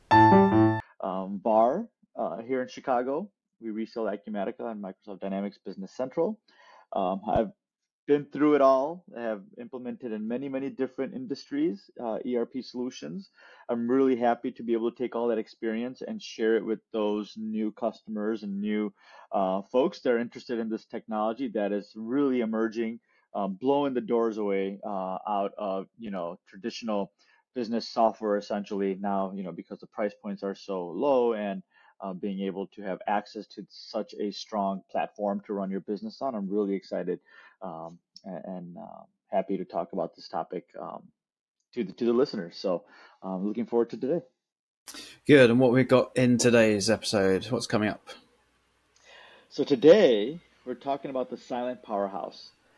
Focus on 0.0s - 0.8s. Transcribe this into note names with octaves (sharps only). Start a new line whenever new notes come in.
A2 A5
G3
A2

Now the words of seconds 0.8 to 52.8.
um, VAR uh, here in Chicago. We resell Acumatica and Microsoft Dynamics Business Central. Um, I've been through it all. I have implemented in many, many different industries uh, ERP solutions. I'm really happy to be able to take all that experience and share it with those new customers and new uh, folks that are interested in this technology that is really emerging, um, blowing the doors away uh, out of you know traditional business software. Essentially now, you know, because the price points are so low and uh, being able to have access to such a strong platform to run your business on. I'm really excited um, and, and uh, happy to talk about this topic um, to the to the listeners. So I'm um, looking forward to today. Good. And what we've got in today's episode? What's coming up? So today we're talking about the silent powerhouse.